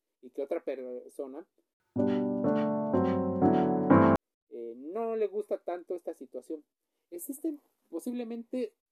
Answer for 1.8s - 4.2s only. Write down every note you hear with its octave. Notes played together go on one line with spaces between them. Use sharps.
B2 G3 D4
D3 A3 D4
G2 F#3 C4
D3 F#3 B3 E4
G2 E3 A3 C4 E4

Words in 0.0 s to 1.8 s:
y que otra persona